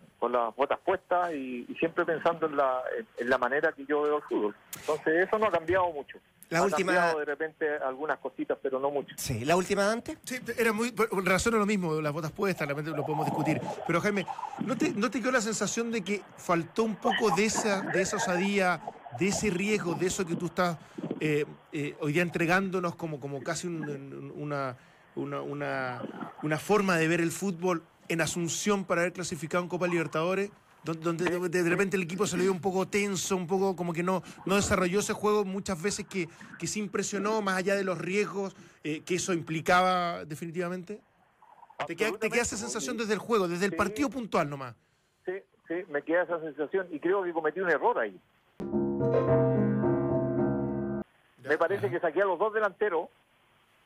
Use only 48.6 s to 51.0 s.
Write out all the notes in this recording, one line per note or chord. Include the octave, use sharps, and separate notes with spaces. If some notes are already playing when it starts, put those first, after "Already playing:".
Already playing: C#2 G3
C#2
C3 A#4
C5
C3 A#4
G#3
C#2
C3
C#2